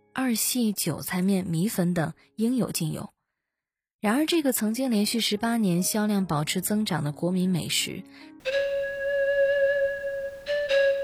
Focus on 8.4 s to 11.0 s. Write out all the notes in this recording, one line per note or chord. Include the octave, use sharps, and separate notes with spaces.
C5
C#5
D5
C#5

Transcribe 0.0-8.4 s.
二细、韭菜面、米粉等应有尽有。然而，这个曾经连续十八年销量保持增长的国民美食，